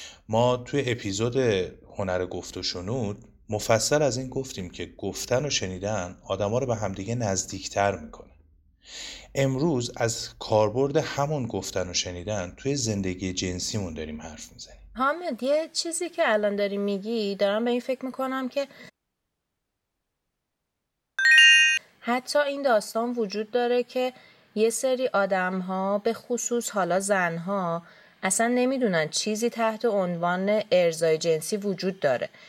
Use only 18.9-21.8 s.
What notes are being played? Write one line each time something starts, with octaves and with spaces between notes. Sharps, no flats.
G6
A#6
D#7
F7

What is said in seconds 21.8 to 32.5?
حتی این داستان وجود داره که یه سری آدم ها به خصوص حالا زن ها اصلا نمی‌دونن چیزی تحت عنوان ارزای جنسی وجود داره.